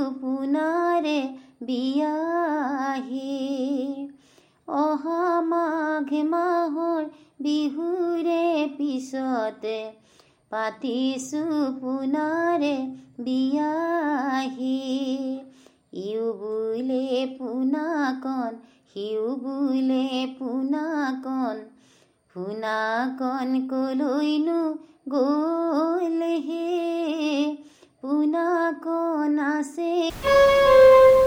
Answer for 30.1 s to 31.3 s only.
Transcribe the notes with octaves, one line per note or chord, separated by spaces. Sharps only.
C#5
C5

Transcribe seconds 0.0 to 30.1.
পোনাৰে বিয়াহে। অহা মাঘ মাহৰ বিহুৰে পিছতে পাতিছো পোনাৰে বিয়াহি। ইউ বোলে পোনাকণ সিউ বোলে পোনাকণ পোনাকণ কলৈনো গ'ল হে পোনাকণ আছে